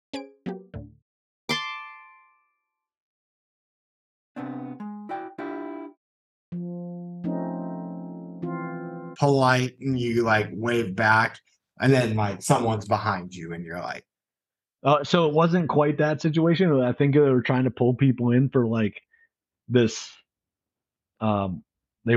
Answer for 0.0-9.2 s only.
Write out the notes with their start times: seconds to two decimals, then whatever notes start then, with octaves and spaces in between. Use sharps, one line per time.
0.13 C#4 G#4 C5 G#6 D7
0.46 F#3 A#3 B3 G4
0.74 D2 A2 D3
1.49 A5 C6 D6
4.36 C3 B3 C4 D4
4.80 G#3
5.09 E4 F#4 D5 G5
5.38 D4 E4 F4 G4
6.52 F3
7.24 F3 A3 C4 C#4 D#4
8.42 E3 C4 F4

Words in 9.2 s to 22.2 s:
polite and you like wave back and then like someone's behind you and you're like, Uh, so it wasn't quite that situation. I think they were trying to pull people in for like this. Um, they